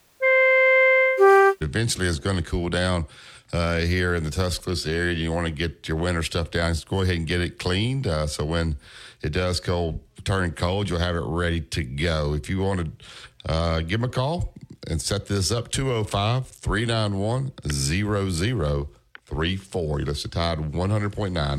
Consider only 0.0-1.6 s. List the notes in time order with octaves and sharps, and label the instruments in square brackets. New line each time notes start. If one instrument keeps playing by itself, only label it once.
[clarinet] C5
[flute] G4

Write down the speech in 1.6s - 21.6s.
Eventually, it's going to cool down uh, here in the Tuscaloosa area. You want to get your winter stuff down, go ahead and get it cleaned. Uh, so when it does cold, turn cold, you'll have it ready to go. If you want to uh, give them a call and set this up, 205 391 0034. You listen to Tide 100.9.